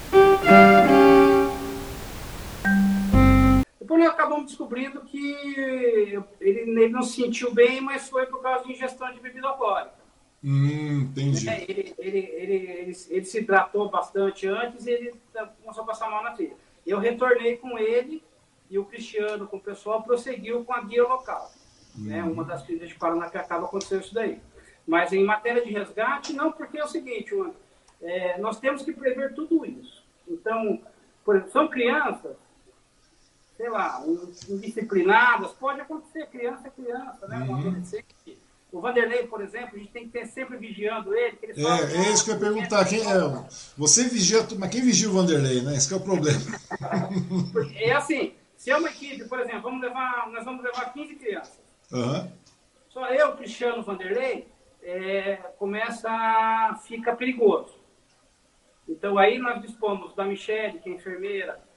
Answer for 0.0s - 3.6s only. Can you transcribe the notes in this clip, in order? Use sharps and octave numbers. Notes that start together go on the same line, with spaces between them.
G4
G3 F5
C#4 G4
G3 G6
F#1 C4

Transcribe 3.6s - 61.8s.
Depois nós acabamos descobrindo que ele, ele não se sentiu bem, mas foi por causa de ingestão de bebida alcoólica. Hum, entendi. É, ele, ele, ele, ele, ele se hidratou bastante antes e ele começou a passar mal na trilha. Eu retornei com ele e o Cristiano, com o pessoal, prosseguiu com a guia local. Né? Uhum. Uma das trilhas de Paranapiacaba aconteceu isso daí. Mas em matéria de resgate, não, porque é o seguinte, é, nós temos que prever tudo isso. Então, por exemplo, são crianças, sei lá, indisciplinadas, pode acontecer, criança é criança, né? Um uhum. adolescente. O Vanderlei, por exemplo, a gente tem que ter sempre vigiando ele. ele é, é isso que eu ia perguntar. Quem é, você vigia, mas quem vigia o Vanderlei, né? Esse é o problema. é assim, se é uma equipe, por exemplo, vamos levar, nós vamos levar 15 crianças. Uhum. Só eu, Cristiano Vanderlei, é, começa a fica perigoso. Então aí nós dispomos da Michelle, que é enfermeira,